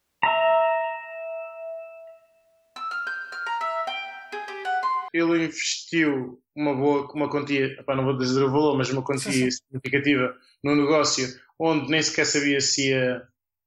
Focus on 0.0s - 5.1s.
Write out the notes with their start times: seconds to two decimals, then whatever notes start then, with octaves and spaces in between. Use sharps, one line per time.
0.23 E5 A#5
2.76 E6
2.91 F6
3.07 G6
3.32 F6
3.46 A#5
3.61 E5
3.87 G5
4.32 G#4
4.48 G4
4.65 F#5
4.83 C6